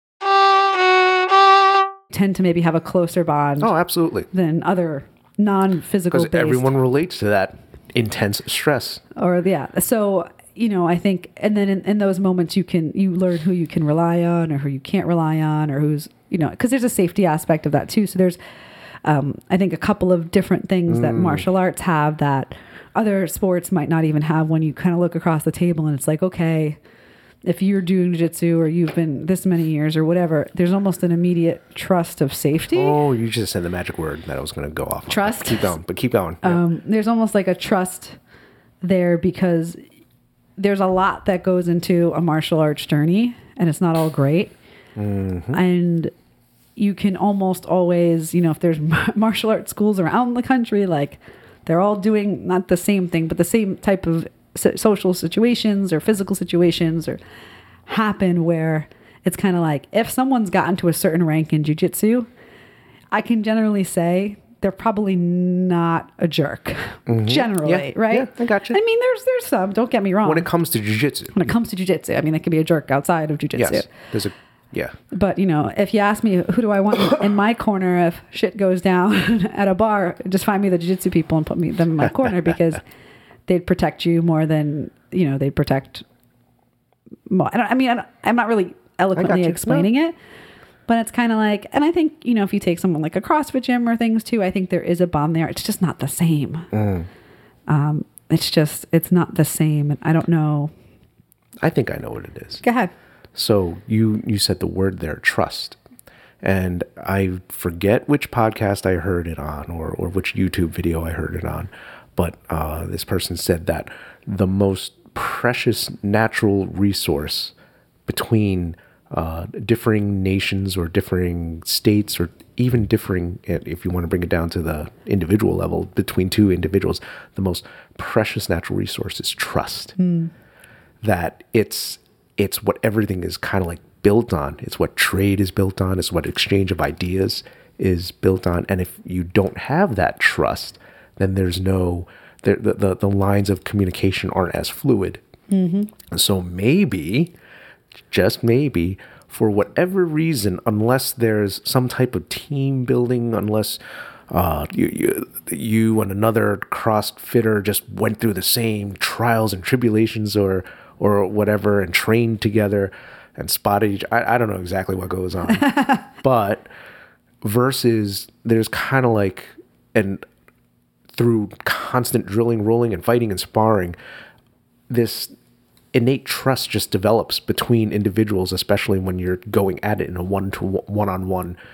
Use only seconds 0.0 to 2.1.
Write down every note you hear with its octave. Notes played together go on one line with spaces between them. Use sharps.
G4
F#4
G4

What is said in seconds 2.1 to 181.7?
tend to maybe have a closer bond Oh, absolutely. than other non-physical Because everyone relates to that intense stress. or yeah so you know i think and then in, in those moments you can you learn who you can rely on or who you can't rely on or who's you know because there's a safety aspect of that too so there's um, i think a couple of different things that martial arts have that other sports might not even have when you kind of look across the table and it's like okay if you're doing jiu-jitsu or you've been this many years or whatever there's almost an immediate trust of safety Oh, you just said the magic word that I was going to go off. on. Trust? Keep going, but keep going. Yeah. um, there's almost like a trust there because there's a lot that goes into a martial arts journey and it's not all great and you can almost always you know if there's martial arts schools around the country like they're all doing not the same thing but the same type of social situations or physical situations or happen where it's kind of like if someone's gotten to a certain rank in jiu-jitsu I can generally say they're probably not a jerk. Mm-hmm. Generally, Yeah, right? yeah, I gotcha. I mean, there's there's some. Don't get me wrong. when it comes to jujitsu, when it comes to jujitsu, I mean, it could be a jerk outside of jujitsu. yes, there's a yeah. But you know, if you ask me who do I want in my corner if shit goes down at a bar, just find me the jiu-jitsu people and put me them in my corner because they'd protect you more than you know they'd protect. Mo- I, don't, I mean, I don't, I'm not really eloquently you. No. explaining it, but it's kind of like, and I think you know, if you take someone like a CrossFit gym or things too, I think there is a bond there. It's just not the same. Mm. Um, it's just it's not the same, and I don't know. I think I know what it is. Go ahead. So you you said the word there, trust. And I forget which podcast I heard it on or, or which YouTube video I heard it on. But uh, this person said that the most precious natural resource between uh, differing nations or differing states or even differing, if you want to bring it down to the individual level, between two individuals, the most precious natural resource is trust that it's it's what everything is kind of like built on. It's what trade is built on. It's what exchange of ideas is built on. And if you don't have that trust, then there's no the the, the, lines of communication aren't as fluid. Mm-hmm. So maybe, just maybe, for whatever reason, unless there's some type of team building, unless uh, you, you, you and another CrossFitter just went through the same trials and tribulations or or whatever and trained together and spotted each I, I don't know exactly what goes on. but versus there's kind of like and through constant drilling, rolling, and fighting and sparring, this innate trust just develops between individuals, especially when you're going at it in a one to one on one